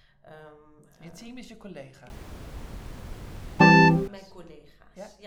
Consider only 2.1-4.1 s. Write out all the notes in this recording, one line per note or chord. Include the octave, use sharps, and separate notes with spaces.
E3 G3 C4 G4 A5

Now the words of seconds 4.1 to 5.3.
Mijn collega's. ja? Ja.